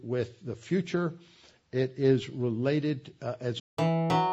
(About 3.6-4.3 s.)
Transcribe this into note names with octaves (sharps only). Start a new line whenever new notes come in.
E3
F#3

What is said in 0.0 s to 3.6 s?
with the future. It is related uh, as